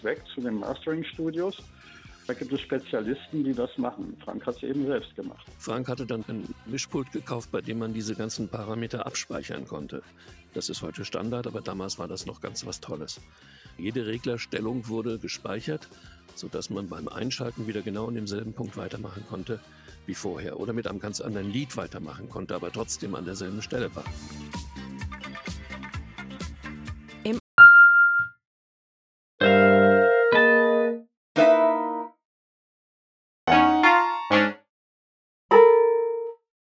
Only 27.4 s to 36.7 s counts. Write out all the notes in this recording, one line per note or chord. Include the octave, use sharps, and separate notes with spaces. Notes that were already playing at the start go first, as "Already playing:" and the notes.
F6
G2 A#4 C5 E5 F5
A#3 G#4 B4 D#5 A5
A#3 D#4 E4 B4 E5
E2 C#4 D#4 F#5
F4 A5 A#5 C#6
G#2 C#4 D4
A4 A#4 B5